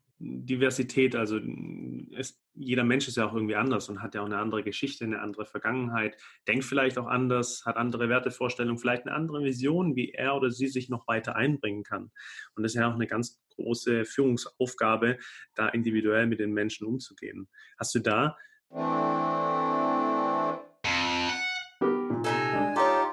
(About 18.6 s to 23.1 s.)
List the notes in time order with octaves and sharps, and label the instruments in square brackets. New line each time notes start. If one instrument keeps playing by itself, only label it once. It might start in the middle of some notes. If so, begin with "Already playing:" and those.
[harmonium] E3 A3 C4 D4
[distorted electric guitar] F2
F#5
[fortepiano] B3 G4 A#4
A#2
[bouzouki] C3 D#4 A4 [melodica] G#5
[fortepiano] G#3 D4 G#4
[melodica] D#4 F4 G4 [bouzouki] A4 C#5